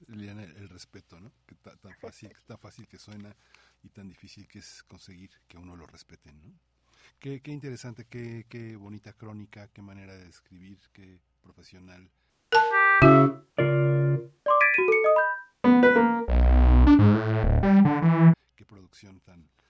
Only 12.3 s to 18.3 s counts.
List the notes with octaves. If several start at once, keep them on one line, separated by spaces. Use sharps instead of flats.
A#4 A5
G4
C#3 E4 F#4 E5
C#3 F4 A#4 D5
D5 C6 D6
G#6 A6 B6 D7 D#7
F#4 D#7
A4 C#7
D#5 D#6
B5 G6
B3
B4
A#3
B1
D4
G#2
A2
D1
G3
D3
E3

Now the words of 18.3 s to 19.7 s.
qué producción tan,